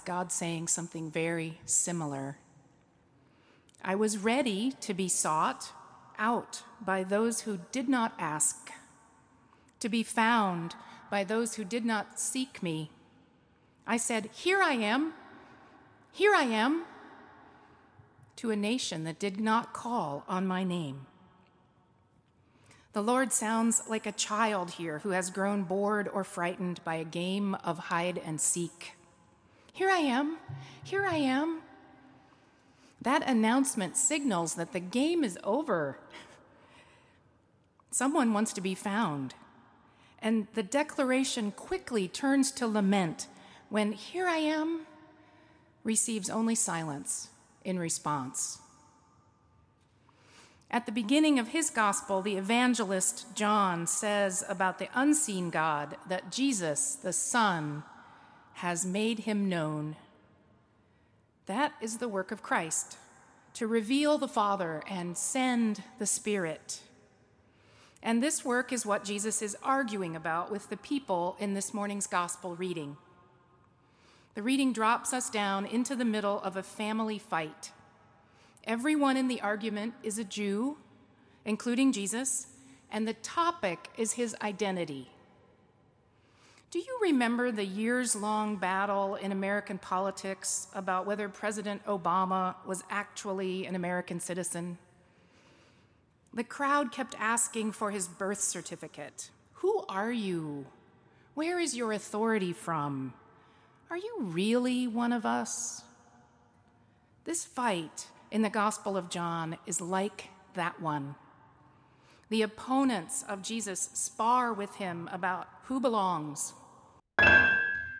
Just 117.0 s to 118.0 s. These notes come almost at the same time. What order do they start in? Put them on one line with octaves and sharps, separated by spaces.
G#6 E7 G6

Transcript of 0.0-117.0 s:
God saying something very similar. I was ready to be sought out by those who did not ask, to be found by those who did not seek me. I said, Here I am, here I am, to a nation that did not call on my name. The Lord sounds like a child here who has grown bored or frightened by a game of hide and seek. Here I am, here I am, that announcement signals that the game is over. Someone wants to be found. And the declaration quickly turns to lament when here I am receives only silence in response. At the beginning of his gospel, the evangelist John says about the unseen God that Jesus, the Son, has made him known that is the work of Christ, to reveal the Father and send the Spirit. And this work is what Jesus is arguing about with the people in this morning's gospel reading. The reading drops us down into the middle of a family fight. Everyone in the argument is a Jew, including Jesus, and the topic is his identity. Do you remember the years long battle in American politics about whether President Obama was actually an American citizen? The crowd kept asking for his birth certificate. Who are you? Where is your authority from? Are you really one of us? This fight in the Gospel of John is like that one. The opponents of Jesus spar with him about who belongs,